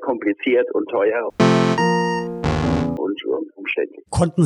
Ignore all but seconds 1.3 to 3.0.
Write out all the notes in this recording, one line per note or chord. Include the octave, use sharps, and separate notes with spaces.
C3 F3 A3
F3 A#3 A#5
G1 D#2
E2 C#3